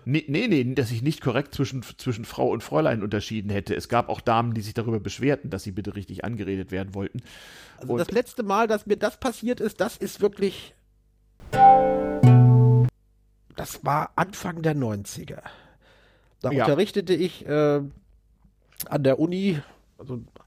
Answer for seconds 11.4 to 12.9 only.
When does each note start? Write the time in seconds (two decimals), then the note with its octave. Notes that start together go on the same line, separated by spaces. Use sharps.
11.53 D3 G3 C4
12.23 B2 A3 F#4